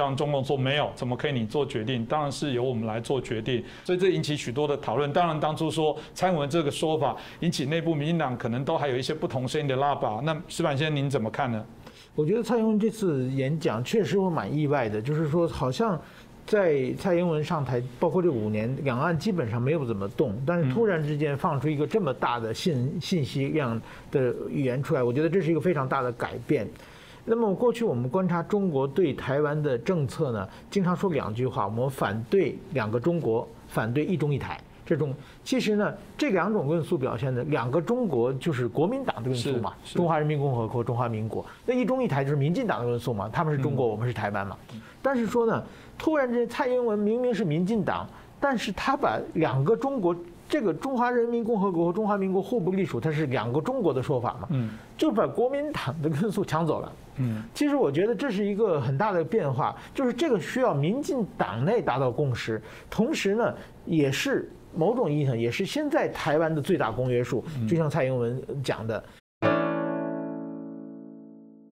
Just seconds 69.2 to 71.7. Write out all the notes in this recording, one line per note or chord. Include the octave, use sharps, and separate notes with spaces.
E3 A3 C#4 D4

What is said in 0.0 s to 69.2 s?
当然中共说没有，怎么可以你做决定？当然是由我们来做决定。所以这引起许多的讨论。当然当初说蔡英文这个说法，引起内部民进党可能都还有一些不同。新的拉把，那石板先生您怎么看呢？我觉得蔡英文这次演讲确实我蛮意外的，就是说好像在蔡英文上台，包括这五年，两岸基本上没有怎么动，但是突然之间放出一个这么大的信信息量的语言出来，我觉得这是一个非常大的改变。那么过去我们观察中国对台湾的政策呢，经常说两句话：我们反对两个中国，反对一中一台。这种其实呢，这两种论述表现的两个中国就是国民党的论述嘛，中华人民共和国、中华民国。那一中一台就是民进党的论述嘛，他们是中国，我们是台湾嘛。但是说呢，突然之间蔡英文明明是民进党，但是他把两个中国这个中华人民共和国和中华民国互不隶属，它是两个中国的说法嘛，嗯，就把国民党的论述抢走了。嗯，其实我觉得这是一个很大的变化，就是这个需要民进党内达到共识，同时呢，也是。某种意义上也是现在台湾的最大公约数，就像蔡英文讲的，